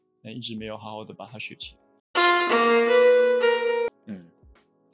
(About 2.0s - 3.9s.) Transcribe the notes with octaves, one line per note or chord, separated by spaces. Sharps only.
F4
A#3
B4
A#4